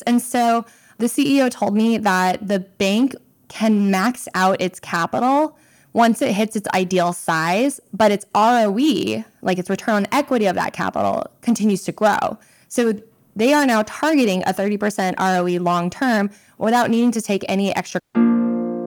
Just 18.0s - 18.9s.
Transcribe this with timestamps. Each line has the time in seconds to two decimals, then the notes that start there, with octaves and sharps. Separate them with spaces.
18.15 F3 A#3 D4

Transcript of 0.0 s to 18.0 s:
And so the CEO told me that the bank can max out its capital once it hits its ideal size, but its ROE, like its return on equity of that capital, continues to grow. So they are now targeting a 30% ROE long term without needing to take any extra